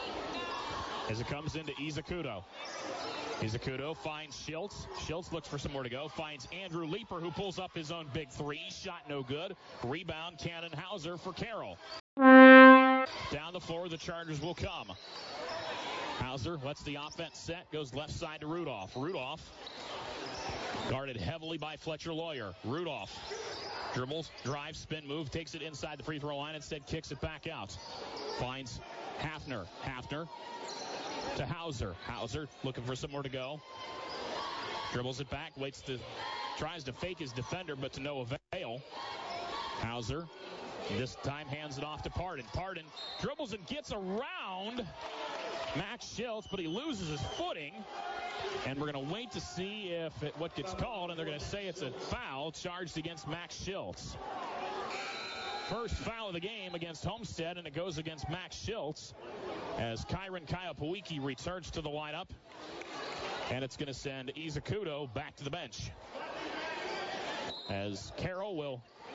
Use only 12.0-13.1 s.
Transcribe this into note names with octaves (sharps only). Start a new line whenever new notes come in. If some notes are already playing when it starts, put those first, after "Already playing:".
C4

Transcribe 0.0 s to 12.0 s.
as it comes into Izakudo. Izakudo finds Schiltz. Schiltz looks for somewhere to go. Finds Andrew Leeper, who pulls up his own big three. Shot no good. Rebound Cannon Hauser for Carroll.